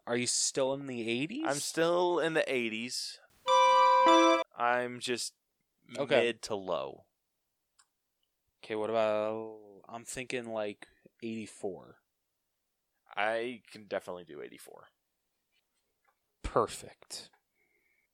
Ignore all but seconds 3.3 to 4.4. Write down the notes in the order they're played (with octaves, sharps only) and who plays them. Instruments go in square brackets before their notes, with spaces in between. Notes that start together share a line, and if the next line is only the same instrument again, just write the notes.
[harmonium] C5 [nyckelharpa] B5 [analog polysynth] D6
[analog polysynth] E4 D6